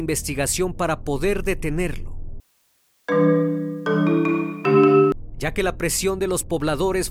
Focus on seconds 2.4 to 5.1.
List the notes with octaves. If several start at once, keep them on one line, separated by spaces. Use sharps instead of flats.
E3 G3 D4 B4
E3 G3 D4 A4
E4
E4
D3 A3 D4 G4
G4